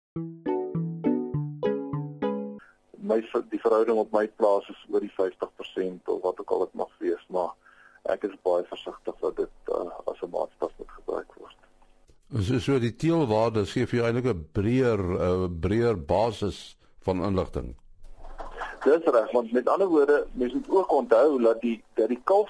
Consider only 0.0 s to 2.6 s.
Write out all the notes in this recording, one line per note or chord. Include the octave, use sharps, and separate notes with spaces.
E3
B3 D4 F#4 A4
E3
B3 D4 F#4 A4
D3
G#3 C#4 G#4 B4
D3
G#3 C#4 G#4 B4